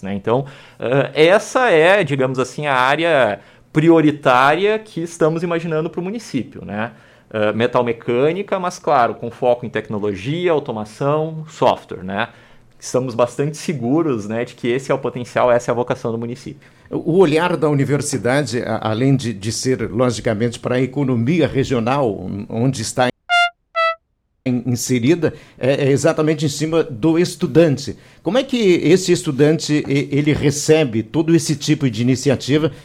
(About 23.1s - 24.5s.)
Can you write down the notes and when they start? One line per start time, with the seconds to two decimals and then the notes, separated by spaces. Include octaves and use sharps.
23.31 F5
23.76 E5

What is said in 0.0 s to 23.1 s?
Né? Então, uh, essa é, digamos assim, a área prioritária que estamos imaginando para o município, né? Uh, metal mecânica, mas claro, com foco em tecnologia, automação, software, né? Estamos bastante seguros né, de que esse é o potencial, essa é a vocação do município. O olhar da universidade, além de, de ser, logicamente, para a economia regional onde está